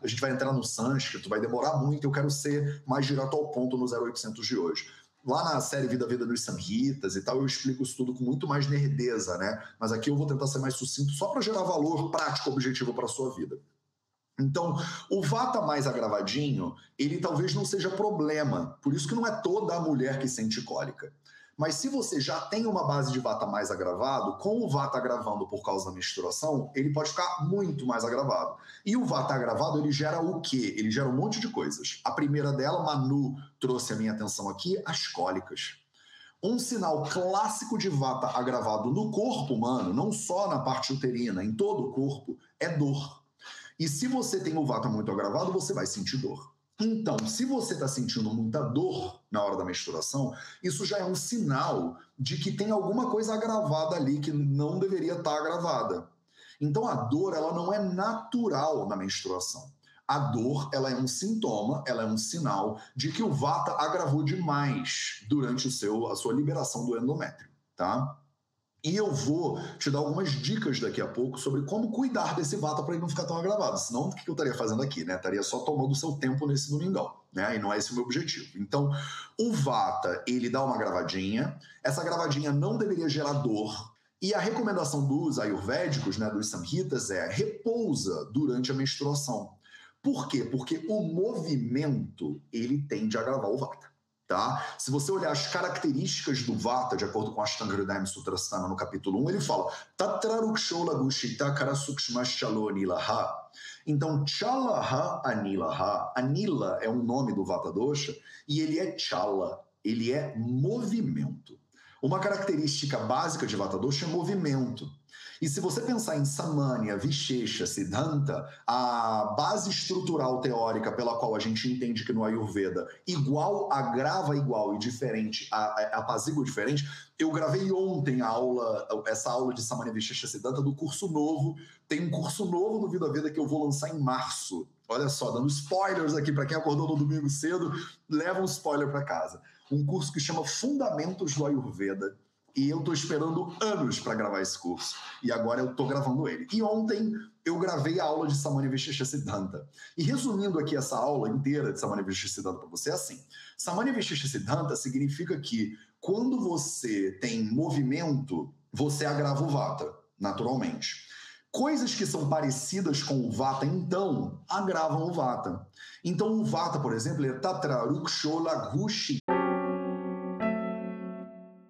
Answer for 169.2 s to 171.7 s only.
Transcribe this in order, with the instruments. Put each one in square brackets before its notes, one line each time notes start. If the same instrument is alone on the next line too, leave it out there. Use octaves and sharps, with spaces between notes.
[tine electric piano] F#3 C4 [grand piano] C#4 G4 A5
[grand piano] A3 E5